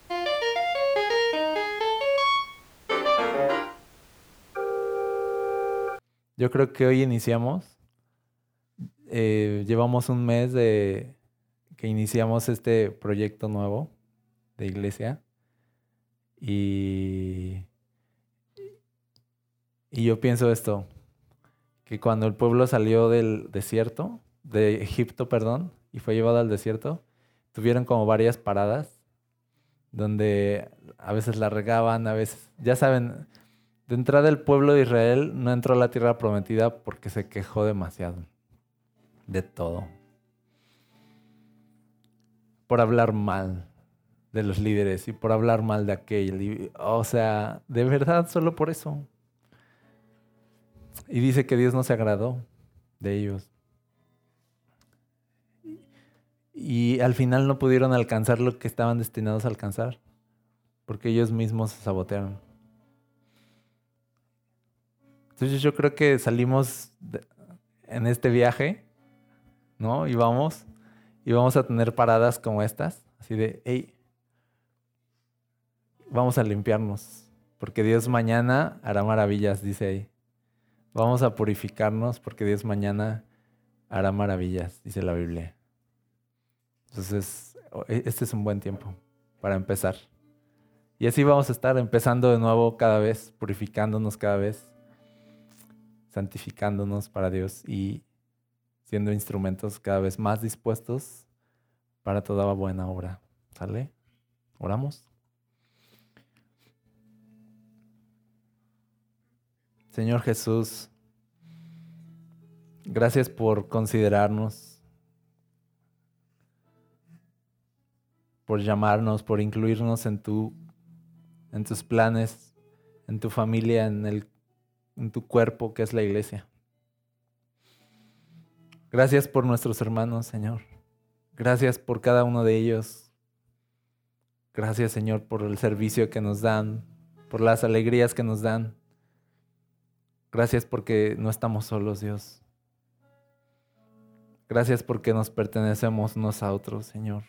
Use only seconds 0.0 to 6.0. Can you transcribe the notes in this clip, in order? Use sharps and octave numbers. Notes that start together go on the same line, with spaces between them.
F4
D5
A#4
F5
C#5
G#4
A#4
D#4
G#4
A4
C#5
C#6
F#3 C4 D4 G4 A4
C4 D5
F2 A3 A#3
D2 C#3
D4 E4 F4 G4 A#4
G4 A#4 C5 G5